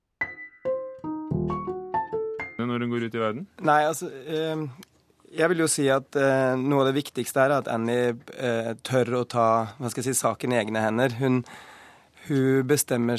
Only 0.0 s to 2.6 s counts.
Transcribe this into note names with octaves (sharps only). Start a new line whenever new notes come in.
B6
C5
D#4
D#1
C#6
F#4
A5
A4
C7